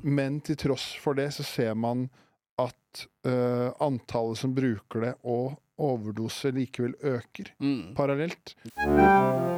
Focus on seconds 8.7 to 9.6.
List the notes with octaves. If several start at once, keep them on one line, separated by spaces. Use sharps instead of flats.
D2 G#5
G3 G5
C3
F3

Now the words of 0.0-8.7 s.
Men til tross for det så ser man at uh, antallet som bruker det, og overdose likevel øker Mm. parallelt.